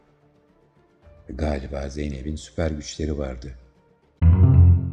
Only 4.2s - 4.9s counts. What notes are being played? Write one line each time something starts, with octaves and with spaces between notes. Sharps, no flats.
E2
F#2
C3
F2